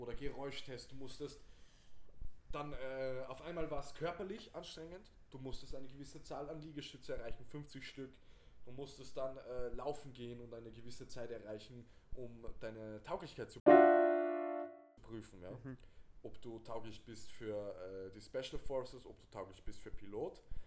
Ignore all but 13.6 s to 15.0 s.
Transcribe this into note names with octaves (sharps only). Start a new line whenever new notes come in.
D4 F4 F#4 E5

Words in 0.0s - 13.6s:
Oder Geräuschtest, du musstest dann äh, auf einmal war es körperlich anstrengend. Du musstest eine gewisse Zahl an Liegestütze erreichen, 50 Stück. Du musstest dann äh, laufen gehen und eine gewisse Zeit erreichen, um deine Tauglichkeit zu